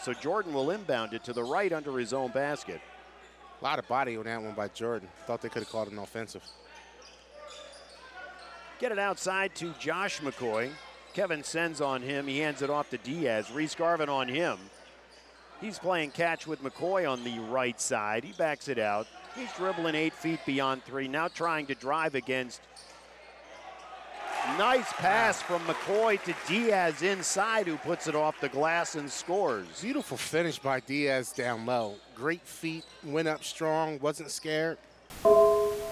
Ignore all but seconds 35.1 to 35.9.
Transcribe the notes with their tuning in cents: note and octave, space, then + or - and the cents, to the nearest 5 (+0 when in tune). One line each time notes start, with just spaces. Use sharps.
G#4 +0 E5 +0 C6 -15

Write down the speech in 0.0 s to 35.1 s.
So Jordan will inbound it to the right under his own basket. A lot of body on that one by Jordan. Thought they could have called it an offensive. Get it outside to Josh McCoy. Kevin Sens on him. He hands it off to Diaz. Reese Garvin on him. He's playing catch with McCoy on the right side. He backs it out. He's dribbling eight feet beyond three. Now trying to drive against. Nice pass from McCoy to Diaz inside, who puts it off the glass and scores. Beautiful finish by Diaz down low. Great feet, went up strong, wasn't scared.